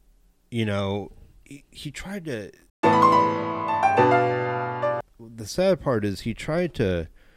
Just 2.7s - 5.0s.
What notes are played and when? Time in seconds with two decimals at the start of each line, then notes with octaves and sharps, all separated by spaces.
2.83 A2 E3 B3 A5
2.93 B5
3.02 C6
3.12 B5
3.68 A5
3.83 G5
3.97 B2 B3 D4 A5
4.11 F5
4.82 D5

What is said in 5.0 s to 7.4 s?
The sad part is he tried to